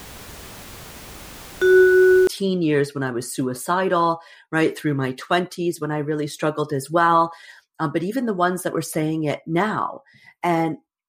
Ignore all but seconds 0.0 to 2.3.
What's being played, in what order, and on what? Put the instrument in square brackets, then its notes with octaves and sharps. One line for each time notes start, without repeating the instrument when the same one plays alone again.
[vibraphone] F#4